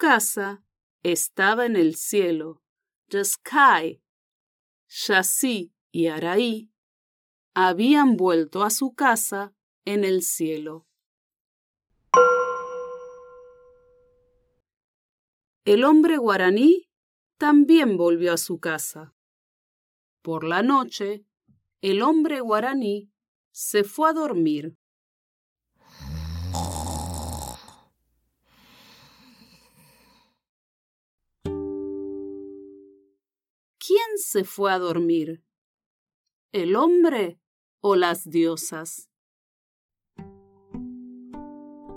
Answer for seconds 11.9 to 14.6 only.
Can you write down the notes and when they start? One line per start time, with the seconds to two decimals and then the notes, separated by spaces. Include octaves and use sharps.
12.14 B4 C6